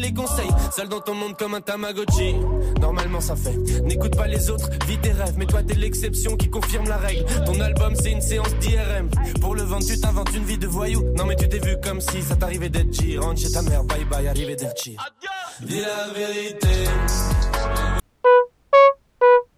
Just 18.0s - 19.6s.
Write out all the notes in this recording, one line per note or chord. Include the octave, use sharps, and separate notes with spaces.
B4
C#5
B4